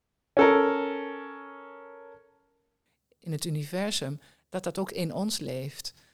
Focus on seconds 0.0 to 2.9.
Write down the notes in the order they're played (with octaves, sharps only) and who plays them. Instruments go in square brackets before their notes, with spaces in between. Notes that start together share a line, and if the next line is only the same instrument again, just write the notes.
[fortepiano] C#4 A4 A#4